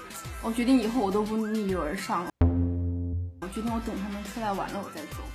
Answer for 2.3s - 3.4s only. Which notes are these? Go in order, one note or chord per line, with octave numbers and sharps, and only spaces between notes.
F2